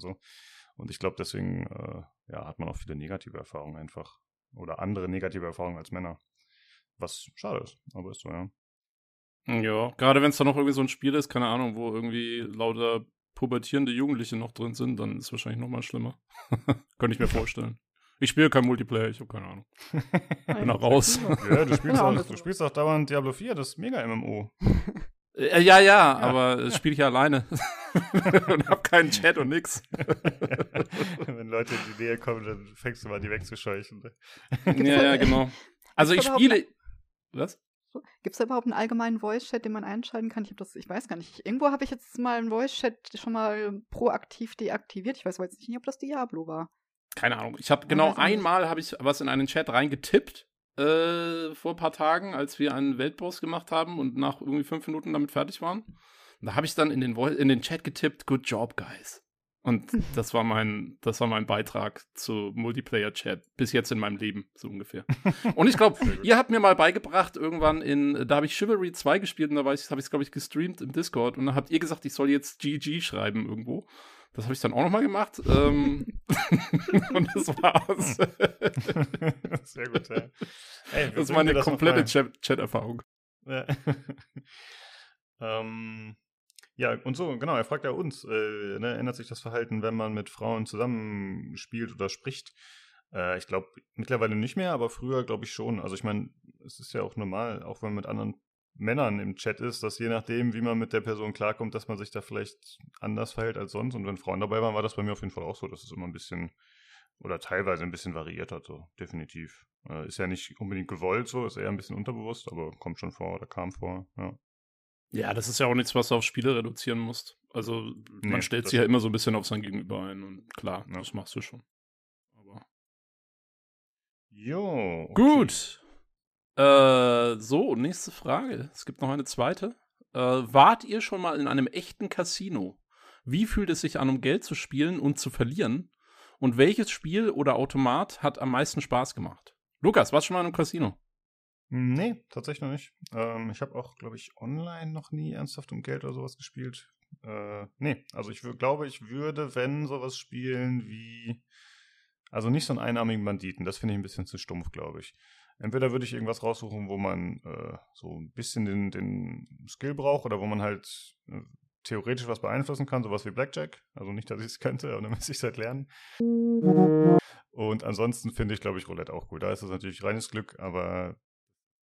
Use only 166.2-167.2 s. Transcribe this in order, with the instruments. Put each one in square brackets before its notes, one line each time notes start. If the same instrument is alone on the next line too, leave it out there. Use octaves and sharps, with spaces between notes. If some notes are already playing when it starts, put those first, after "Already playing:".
Already playing: [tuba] A#3
[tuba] D#3 [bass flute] F#3
[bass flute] F#3
F3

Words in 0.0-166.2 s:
so. Und ich glaube, deswegen äh, ja, hat man auch viele negative Erfahrungen einfach. Oder andere negative Erfahrungen als Männer. Was schade ist, aber ist so, ja. Ja, gerade wenn es da noch irgendwie so ein Spiel ist, keine Ahnung, wo irgendwie lauter pubertierende Jugendliche noch drin sind, dann ist es wahrscheinlich noch mal schlimmer. Könnte ich mir vorstellen. Ich spiele kein Multiplayer, ich habe keine Ahnung. Bin auch raus. Ja, du spielst, auch, du spielst auch dauernd Diablo 4, das ist mega MMO. Äh, ja, ja, ja, aber das spiele ich ja alleine. und hab keinen Chat und nix. Wenn Leute in die Nähe kommen, dann fängst du mal die wegzuscheuchen. Ne? ja, ja, genau. Also ich spiele. Was? Gibt es da überhaupt einen allgemeinen Voice-Chat, den man einschalten kann? Ich habe das, ich weiß gar nicht. Irgendwo habe ich jetzt mal einen Voice-Chat schon mal proaktiv deaktiviert. Ich weiß aber jetzt nicht, ob das Diablo war keine Ahnung. Ich habe genau einmal habe ich was in einen Chat reingetippt äh, vor ein paar Tagen, als wir einen Weltboss gemacht haben und nach irgendwie fünf Minuten damit fertig waren. Und da habe ich dann in den, in den Chat getippt, good job, guys. Und das war mein, das war mein Beitrag zu Multiplayer-Chat bis jetzt in meinem Leben, so ungefähr. Und ich glaube, ihr habt mir mal beigebracht, irgendwann in, da habe ich Chivalry 2 gespielt und da habe ich es, glaube ich, gestreamt im Discord und da habt ihr gesagt, ich soll jetzt GG schreiben irgendwo. Das habe ich dann auch nochmal gemacht. ähm, und das war's. Sehr gut, ja. Ey, das war eine komplette Chat-Erfahrung. Ja. ähm, ja, und so, genau, er fragt ja uns, äh, ne, ändert sich das Verhalten, wenn man mit Frauen zusammenspielt oder spricht? Äh, ich glaube mittlerweile nicht mehr, aber früher glaube ich schon. Also ich meine, es ist ja auch normal, auch wenn man mit anderen Männern im Chat ist, dass je nachdem, wie man mit der Person klarkommt, dass man sich da vielleicht anders verhält als sonst. Und wenn Frauen dabei waren, war das bei mir auf jeden Fall auch so, dass es immer ein bisschen oder teilweise ein bisschen variiert hat, so definitiv. Äh, ist ja nicht unbedingt gewollt so, ist eher ein bisschen unterbewusst, aber kommt schon vor oder kam vor, ja. Ja, das ist ja auch nichts, was du auf Spiele reduzieren musst. Also man nee, stellt sich ja immer so ein bisschen auf sein Gegenüber ein und klar, ja. das machst du schon. Aber. Jo. Okay. Gut. Äh, so, nächste Frage. Es gibt noch eine zweite. Äh, wart ihr schon mal in einem echten Casino? Wie fühlt es sich an, um Geld zu spielen und zu verlieren? Und welches Spiel oder Automat hat am meisten Spaß gemacht? Lukas, warst du schon mal in einem Casino? Nee, tatsächlich noch nicht. Ähm, ich habe auch, glaube ich, online noch nie ernsthaft um Geld oder sowas gespielt. Äh, nee, also ich glaube, ich würde, wenn sowas spielen wie, also nicht so einen einarmigen Banditen, das finde ich ein bisschen zu stumpf, glaube ich. Entweder würde ich irgendwas raussuchen, wo man äh, so ein bisschen den, den Skill braucht oder wo man halt äh, theoretisch was beeinflussen kann, sowas wie Blackjack. Also nicht, dass ich es könnte, aber dann müsste ich es halt lernen.